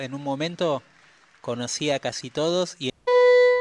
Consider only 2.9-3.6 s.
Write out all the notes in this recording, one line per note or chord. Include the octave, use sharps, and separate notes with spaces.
B4